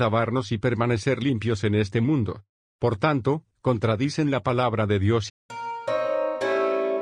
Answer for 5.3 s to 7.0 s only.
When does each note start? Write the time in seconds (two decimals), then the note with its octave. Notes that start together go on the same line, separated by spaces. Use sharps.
5.50 A#4
5.87 C4 D#4 C#5
6.41 G3 A3 C#4 E4